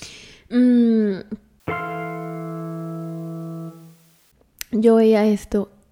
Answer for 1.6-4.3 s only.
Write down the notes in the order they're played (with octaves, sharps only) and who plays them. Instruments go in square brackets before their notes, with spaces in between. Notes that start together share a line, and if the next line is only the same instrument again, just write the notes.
[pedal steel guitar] E3 A4 F5 C6 F6